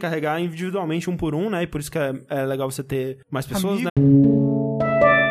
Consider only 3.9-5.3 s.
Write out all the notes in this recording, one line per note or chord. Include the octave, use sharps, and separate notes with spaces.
C#3
A3
E5
D5